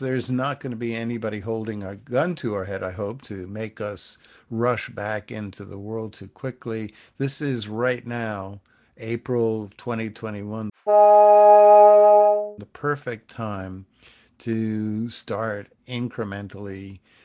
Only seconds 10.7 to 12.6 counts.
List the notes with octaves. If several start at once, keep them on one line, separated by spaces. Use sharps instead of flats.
G#3 G#5